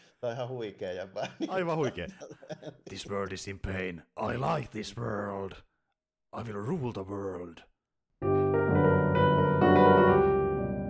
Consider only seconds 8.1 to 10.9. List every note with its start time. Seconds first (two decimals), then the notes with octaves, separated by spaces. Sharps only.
8.22 G1 G4
8.54 A#4
8.68 F#2 D3 G3
8.75 B4
8.84 A#4
9.15 G1 B4
9.38 A#4
9.61 F#2 D3 G3 F#4
9.76 B4
9.85 A#4
9.97 F#4
10.08 C#2 G4
10.55 B2 G3